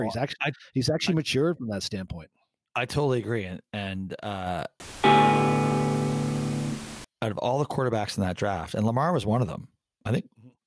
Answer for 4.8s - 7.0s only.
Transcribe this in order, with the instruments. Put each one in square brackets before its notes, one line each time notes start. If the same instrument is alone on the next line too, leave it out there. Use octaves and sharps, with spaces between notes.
[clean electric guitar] A2 D3 B3 G4 G#5